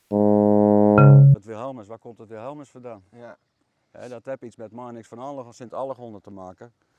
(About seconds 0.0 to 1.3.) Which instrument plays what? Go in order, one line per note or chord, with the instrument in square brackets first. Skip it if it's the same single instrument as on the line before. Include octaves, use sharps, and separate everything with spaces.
[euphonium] G#2
[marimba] C#3